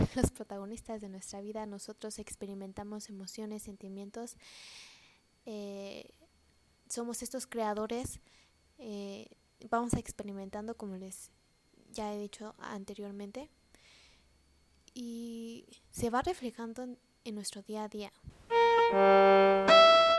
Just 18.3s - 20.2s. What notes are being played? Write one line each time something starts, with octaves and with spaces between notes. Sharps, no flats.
A#4
G3
E5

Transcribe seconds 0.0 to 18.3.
los protagonistas de nuestra vida, nosotros experimentamos emociones, sentimientos, eh, somos estos creadores, eh, vamos experimentando como les ya he dicho anteriormente, y se va reflejando en, nuestro día a día,